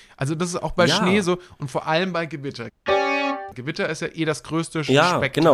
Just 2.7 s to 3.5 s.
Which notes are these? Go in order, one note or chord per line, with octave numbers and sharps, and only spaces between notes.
C#4 G4 D5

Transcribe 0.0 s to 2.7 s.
Also das ist auch bei Ja. Schnee so und vor allem bei Gewitter.